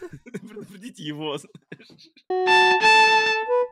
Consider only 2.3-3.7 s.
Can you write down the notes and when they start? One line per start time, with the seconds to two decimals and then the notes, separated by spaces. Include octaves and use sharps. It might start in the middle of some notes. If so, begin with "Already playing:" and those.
Already playing: F#4
2.48 A5
2.82 A4 A5
3.49 B4